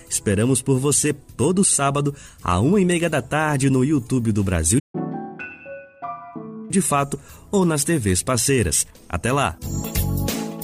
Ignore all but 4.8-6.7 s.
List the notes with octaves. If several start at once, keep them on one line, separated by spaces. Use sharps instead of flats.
F#3 A3 C4 D4 E4 F#4
G5
F#6 D#7 E7
C#5
F5 B5 D6
A3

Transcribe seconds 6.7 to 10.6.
de Fato ou nas TVs parceiras. Até lá!